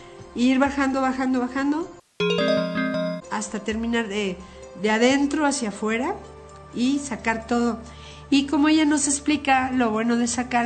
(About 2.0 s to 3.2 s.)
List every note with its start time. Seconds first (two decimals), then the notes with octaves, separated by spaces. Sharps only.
2.20 F3 G#4
2.30 A#4
2.38 G#3 C4 D5
2.48 D#5
2.57 F3
2.75 G#3 C4
2.94 F3 D#5